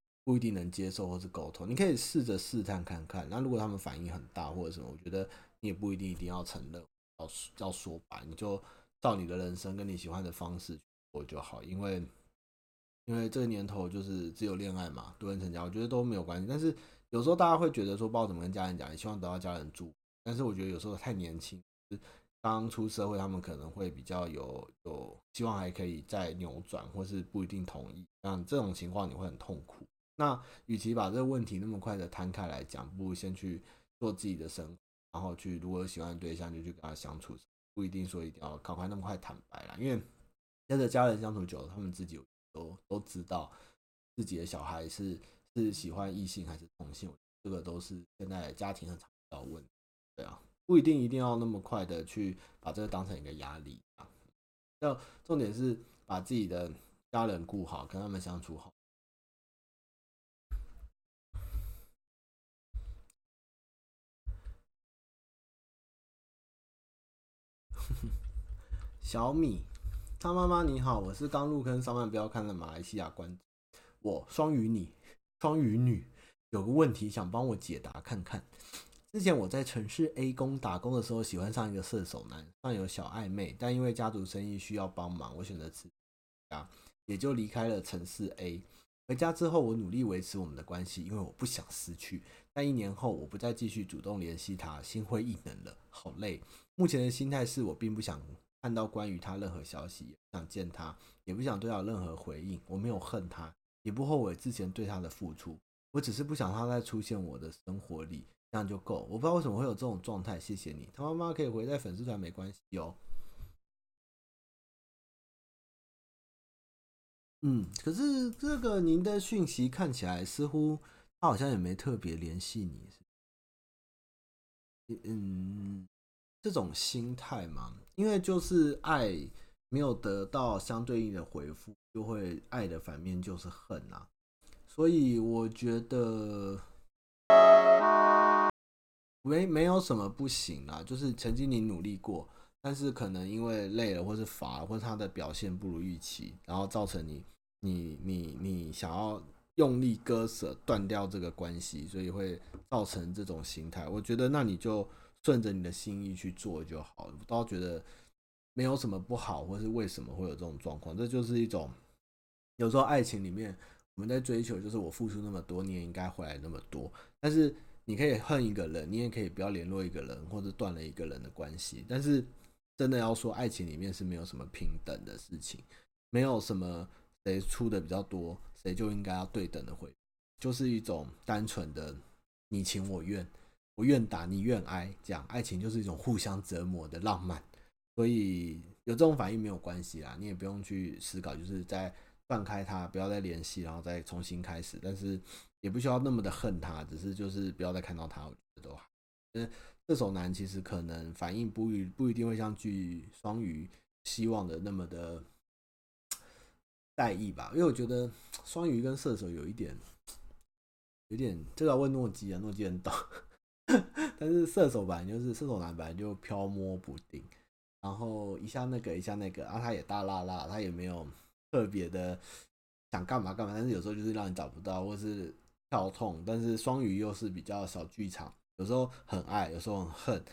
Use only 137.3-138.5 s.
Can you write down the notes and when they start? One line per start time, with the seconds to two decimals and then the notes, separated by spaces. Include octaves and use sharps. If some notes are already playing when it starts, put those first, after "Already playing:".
Already playing: F#3 C#4 G#4 D#5 E5
137.79 G#3 D#4 F#4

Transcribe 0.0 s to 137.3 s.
不一定能接受或是沟通。你可以试着试探看看，那如果他们反应很大或者什么，我觉得你也不一定一定要承认，要要说白，你就。照你的人生跟你喜欢的方式过就好，因为因为这个年头就是只有恋爱嘛，多人成家，我觉得都没有关系。但是有时候大家会觉得说，不知道怎么跟家人讲，也希望得到家人住。但是我觉得有时候太年轻，就是刚出社会，他们可能会比较有有希望，还可以再扭转，或是不一定同意。像这种情况，你会很痛苦。那与其把这个问题那么快的摊开来讲，不如先去做自己的生，然后去如果喜欢的对象，就去跟他相处，不一定说一定要赶快那么快坦白啦。因为跟着家人相处久了，他们自己都都知道自己的小孩是是喜欢异性还是同性，这个都是现在家庭很常要问。对啊，不一定一定要那么快的去把这个当成一个压力啊。要重点是把自己的家人顾好，跟他们相处好。小米，张妈妈你好，我是刚入坑上万标看的马来西亚观众，我双鱼女双鱼女有个问题想帮我解答看看。之前我在城市 A 工打工的时候，喜欢上一个射手男，上有小暧昧，但因为家族生意需要帮忙，我选择辞 啊，也就离开了城市 A。回家之后，我努力维持我们的关系，因为我不想失去。但一年后，我不再继续主动联系他，心灰意冷了，好累。目前的心态是我并不想看到关于他任何消息，也不想见他，也不想对他有任何回应。我没有恨他，也不后悔之前对他的付出，我只是不想他再出现我的生活里，这样就够。我不知道为什么会有这种状态。谢谢你，他妈妈可以回在粉丝团没关系哦。嗯，可是这个您的讯息看起来似乎他好像也没特别联系你，嗯，这种心态嘛，因为就是爱没有得到相对应的回复，就会爱的反面就是恨啊，所以我觉得